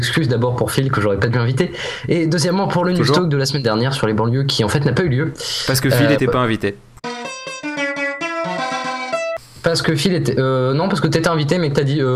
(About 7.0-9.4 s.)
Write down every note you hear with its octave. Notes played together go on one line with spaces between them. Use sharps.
A#3
C5
C5
D4
C#4
C#4
E4
F3
B3
B3
B3
E5